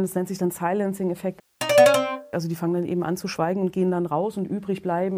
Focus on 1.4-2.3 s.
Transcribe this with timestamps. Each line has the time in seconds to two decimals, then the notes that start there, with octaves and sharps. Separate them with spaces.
1.61 D#4
1.69 D5
1.78 B3
1.86 C#4
1.94 C4